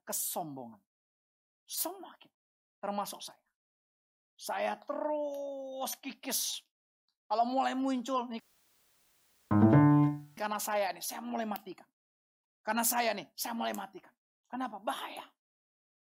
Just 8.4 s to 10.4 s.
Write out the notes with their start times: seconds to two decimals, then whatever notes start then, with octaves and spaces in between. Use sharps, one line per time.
9.51 G#2
9.62 A2
9.73 D3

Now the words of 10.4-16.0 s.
karena saya nih, saya mulai matikan. Karena saya nih, saya mulai matikan. Kenapa? Bahaya.